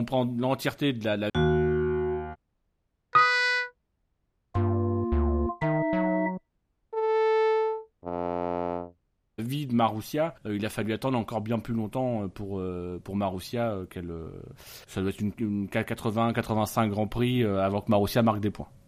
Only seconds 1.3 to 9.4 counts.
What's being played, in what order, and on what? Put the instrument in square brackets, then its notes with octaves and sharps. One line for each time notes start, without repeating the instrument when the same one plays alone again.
[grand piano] D#2 [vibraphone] F#4
[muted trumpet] B4 [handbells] D#6
[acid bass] G2 [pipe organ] A#3 F4
[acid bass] D2
[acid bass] D#3 [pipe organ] D#4 E5
[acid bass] F#3
[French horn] A4
F2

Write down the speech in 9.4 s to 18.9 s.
vie de Marussia, il a fallu attendre encore bien plus longtemps pour pour Marussia qu'elle, ça doit être une, une 80 85 Grand Prix euh, avant que Marussia marque des points.